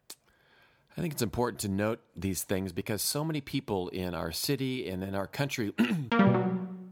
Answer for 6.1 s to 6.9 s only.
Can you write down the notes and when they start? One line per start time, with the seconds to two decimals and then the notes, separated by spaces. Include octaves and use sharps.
6.12 A#3
6.19 G3
6.27 B2
6.34 F#3